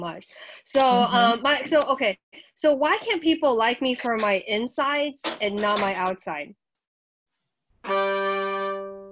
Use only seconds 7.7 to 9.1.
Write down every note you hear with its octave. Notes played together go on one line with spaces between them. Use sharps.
G3 D5 G5